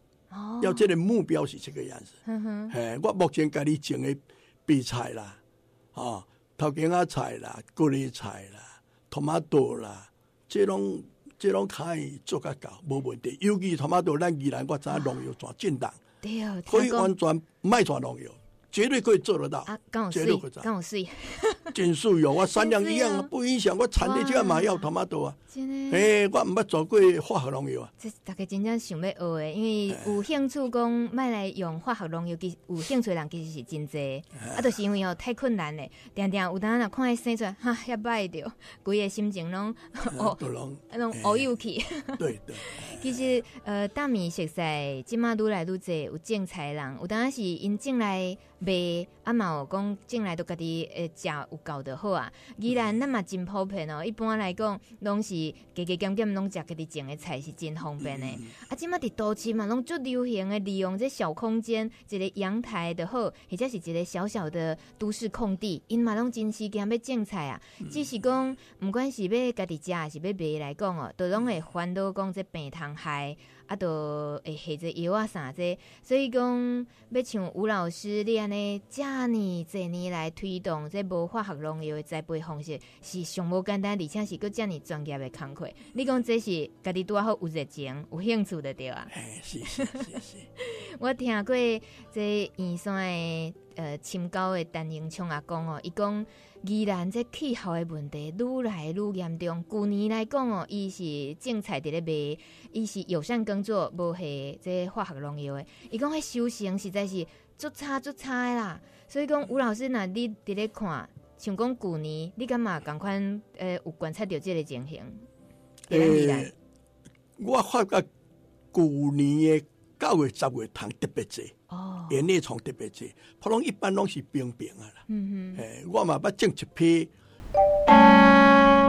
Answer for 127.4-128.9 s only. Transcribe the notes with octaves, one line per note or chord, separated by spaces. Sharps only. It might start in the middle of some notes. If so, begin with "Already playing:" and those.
D5 G5
G3 A3 C#4 A5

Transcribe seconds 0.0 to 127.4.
哦，要这个目标是这个样子。嗯哼，嘿，我目前家己种的白菜啦，哦，头前仔菜啦，高丽菜啦，tomato 啦，这拢这拢可以做甲到，无问题。尤其 tomato，咱宜兰我知影农药全正当，对啊，可以完全卖全农药，绝对可以做得到。啊，刚有水绝对可以，做，刚 有水，真水哦，我产量一样啊，不影响我产地，就要嘛要 tomato 啊。真的。诶，我毋捌做过化学农药啊。这大家真正想要学的，因为有兴趣讲卖来用化学农药，其实有兴趣的人其实是真济，啊，都是因为哦太困难咧，定定有当若看伊生出来， 哈，遐歹着，规个心情拢哦，都拢啊拢乌有去。对对。其实呃，大米熟悉，即马愈来愈济有种菜的人，有当是因种来卖，啊嘛有讲进来都家己诶食有够就好啊。宜兰咱嘛真普遍哦，一般来讲拢是加加减减拢食家己种的菜是真方便的。啊，即马伫都市嘛，拢最流行的利用这小空间，一个阳台的好，或者是一个小小的都市空地，因嘛拢真时间要种菜啊。只是讲，毋管是要家己食，还是要卖来讲哦，都拢会烦恼讲这病虫害，啊，都会下这药啊啥这，所以讲要像吴老师你安尼，这么多年来推动这无化学农药的栽培方式，是上无简单，而且是搁这么专业的工课。你讲这是家己拄好有热情、有兴趣的对啊？哎，是是是是。我听过这燕山的呃深沟的陈英昌阿公哦，伊讲宜兰这气候的问题愈来愈严重。旧年来讲哦，伊是种菜伫咧卖，伊是友善耕作，无下这化学农药的。伊讲迄收成实在是足差足差的啦。所以讲吴老师，那你伫咧看，像讲旧年，你敢嘛共款呃有观察到这个情形？宜兰，我发觉旧年的。九月、十月糖特别济，叶叶虫特别济，普通一般拢是冰冰啊啦。嗯哼，诶，我嘛捌种一批